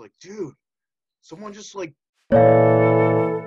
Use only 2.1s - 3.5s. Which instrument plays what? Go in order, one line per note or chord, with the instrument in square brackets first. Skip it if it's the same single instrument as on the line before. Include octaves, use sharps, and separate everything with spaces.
[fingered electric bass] A#2 A#3 [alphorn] E3 [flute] A4 [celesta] C#5 D5 F5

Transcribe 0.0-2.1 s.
like, "Dude, someone just like